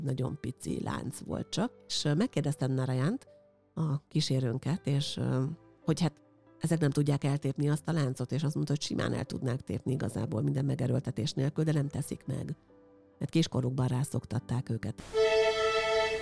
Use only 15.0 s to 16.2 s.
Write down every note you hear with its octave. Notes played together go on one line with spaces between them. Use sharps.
A4 E5